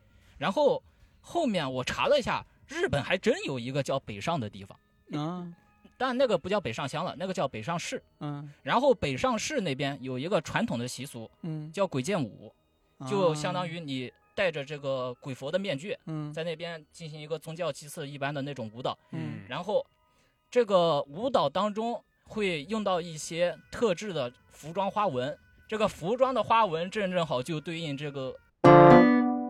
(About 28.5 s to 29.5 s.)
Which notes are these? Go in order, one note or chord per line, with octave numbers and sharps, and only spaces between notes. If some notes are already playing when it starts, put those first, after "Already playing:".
D3 F3
B3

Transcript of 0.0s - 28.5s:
然后后面我查了一下，日本还真有一个叫北上的地方，啊，但那个不叫北上乡了，那个叫北上市。嗯然后北上市那边有一个传统的习俗嗯，叫鬼剑舞，就相当于你戴着这个鬼佛的面具，嗯。在那边进行一个宗教祭祀一般的那种舞蹈。嗯。然后这个舞蹈当中会用到一些特制的服装花纹，这个服装的花纹正正好就对应这个